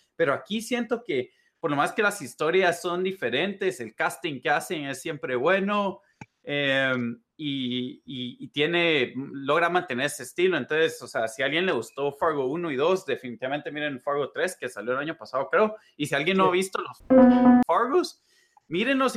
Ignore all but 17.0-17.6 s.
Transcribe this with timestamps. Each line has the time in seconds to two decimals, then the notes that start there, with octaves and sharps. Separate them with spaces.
17.10 C4
17.18 B3
17.45 B3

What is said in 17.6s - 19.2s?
Fargos, mírenlos